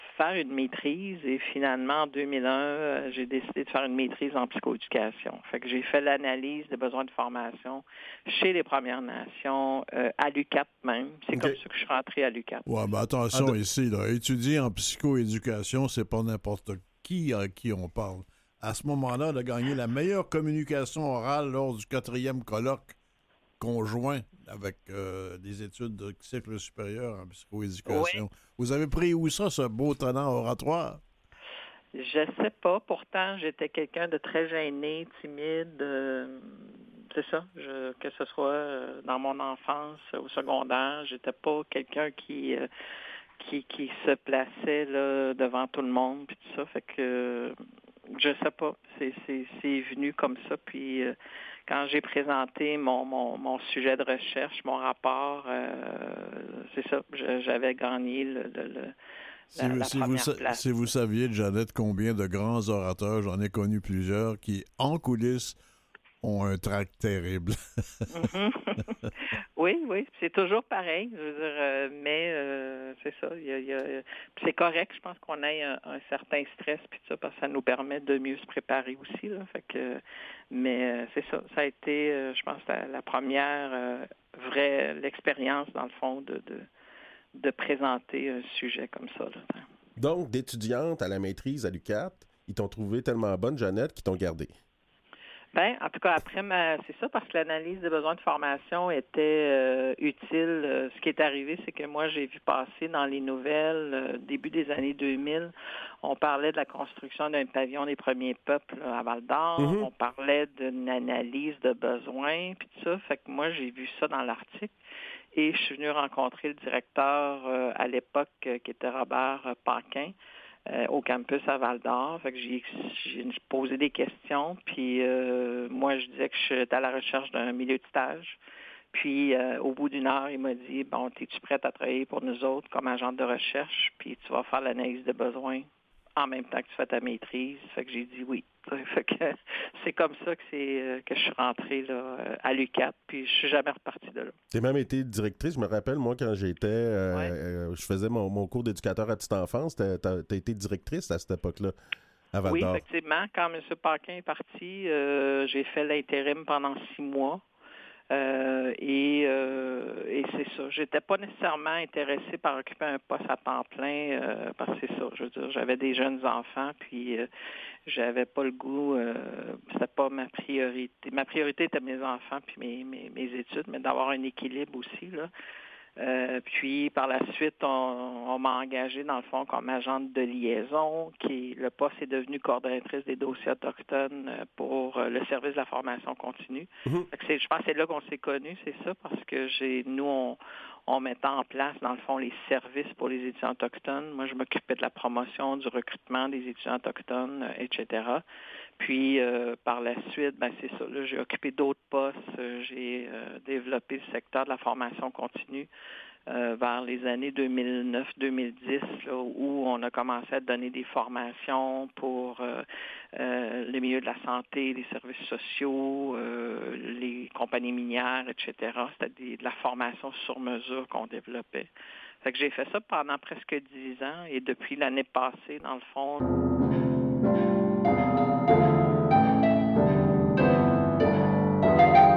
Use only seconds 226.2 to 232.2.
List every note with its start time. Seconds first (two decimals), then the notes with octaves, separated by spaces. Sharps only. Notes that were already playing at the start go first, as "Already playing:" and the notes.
Already playing: E1 E2 C3 F3
226.59 D2 C3 F3
227.22 A2 G3 D4 F4
227.85 E1 E2 C3 F5
228.17 F5
228.48 E2 D3 F3 A3 E4 F5
229.11 A1 A2 E3 G5
229.43 E5
229.74 F1 E2 D3 G3 D4
230.37 G1 F2 E3 B3 E4 C5
231.00 G1 G2 D3 A3 D5
231.62 E2 D3 G3 B3 F4 E5
231.79 F5
231.95 G5